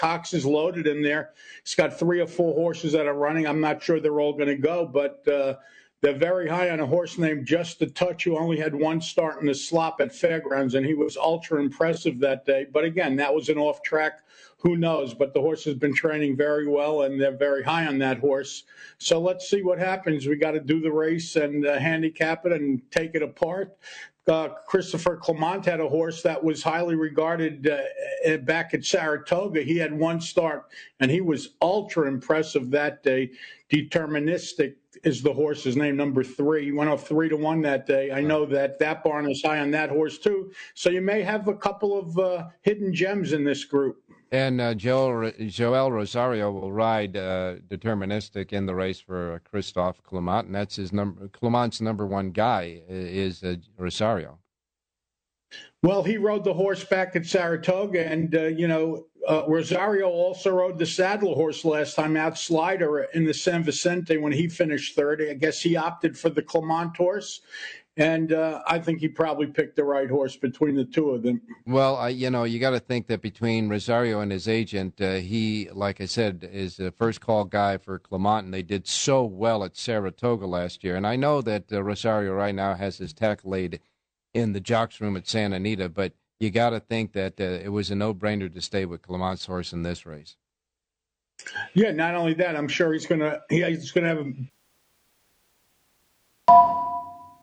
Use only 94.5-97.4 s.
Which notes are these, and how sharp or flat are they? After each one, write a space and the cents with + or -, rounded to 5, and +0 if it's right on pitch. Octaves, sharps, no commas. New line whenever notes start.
F5 +0 B5 +0